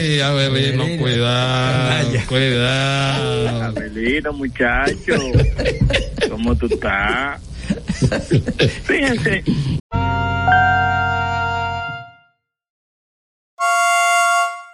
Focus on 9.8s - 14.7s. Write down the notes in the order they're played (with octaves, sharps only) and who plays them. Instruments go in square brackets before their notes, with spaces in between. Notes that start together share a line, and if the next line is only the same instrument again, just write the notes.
[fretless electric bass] F#1 F#2 C3 [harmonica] A#4 F5
[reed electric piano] F#5 G6
[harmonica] F5 C#6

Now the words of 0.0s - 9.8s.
Ey, Abelino, cuidado, cuidado. Abelino, muchacho. ¿Cómo tú estás? Fíjense,